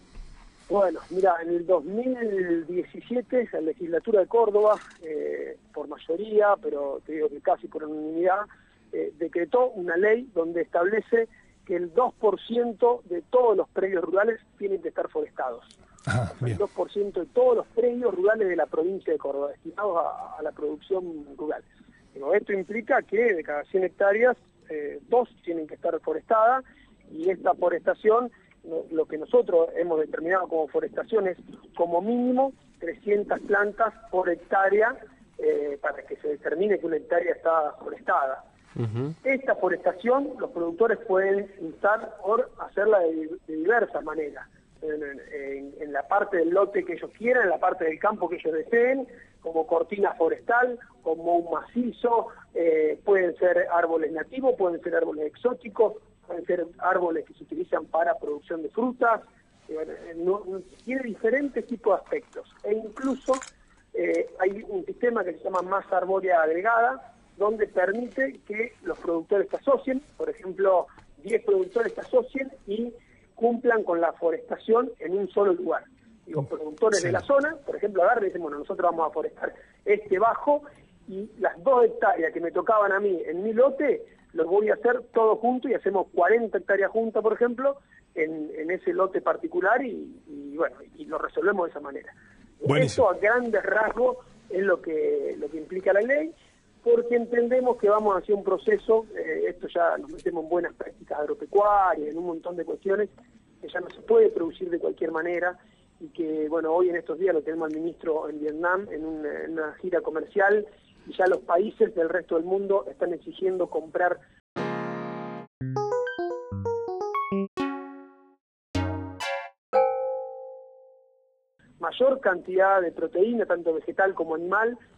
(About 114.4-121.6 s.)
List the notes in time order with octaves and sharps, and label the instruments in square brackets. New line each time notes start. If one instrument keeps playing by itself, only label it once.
[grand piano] C#3 F3 G#3 A#3
[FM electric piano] C3
G#4
B4
G6
F4
B4
G2
A#4
F#4
G#4
C#6
G3
[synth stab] C#4 F#4
F#2 C#4 D#4
C#5 F5 G5 A5 B5
[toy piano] A#4 C5 G5 G#5